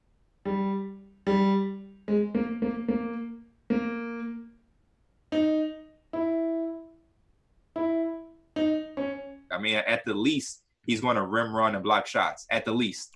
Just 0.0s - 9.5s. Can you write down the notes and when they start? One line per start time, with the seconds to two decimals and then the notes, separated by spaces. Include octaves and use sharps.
0.45 G3
1.27 G3
2.08 G#3
2.35 A#3
2.62 A#3
2.88 A#3
3.70 A#3
5.32 D#4
6.13 E4
7.76 E4
8.56 D#4
8.97 C#4